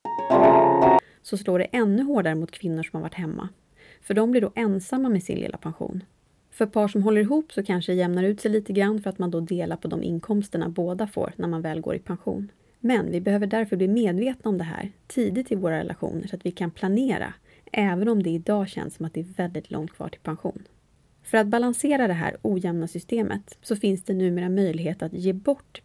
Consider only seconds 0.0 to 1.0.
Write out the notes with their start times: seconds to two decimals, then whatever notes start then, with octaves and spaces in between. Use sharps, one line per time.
0.05 A#5
0.18 C#5
0.30 C3 F3 G3 A3
0.43 C#3 A#5
0.82 C3 F#4 A#5 C#6